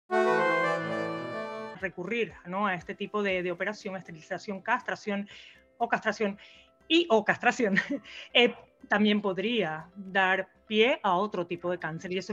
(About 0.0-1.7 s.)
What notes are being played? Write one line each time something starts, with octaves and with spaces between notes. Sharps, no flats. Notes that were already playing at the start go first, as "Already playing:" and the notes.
A3 F#4
E3 B4
C5
E3
E3 D5
A2
D5
E3
B2
A3
A3